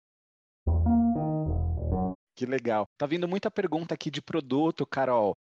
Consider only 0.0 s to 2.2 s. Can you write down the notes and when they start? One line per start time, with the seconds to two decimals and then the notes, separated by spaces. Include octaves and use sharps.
0.67 E2
0.86 A#3
1.15 D#3
1.46 E1
1.77 D#1
1.92 F#2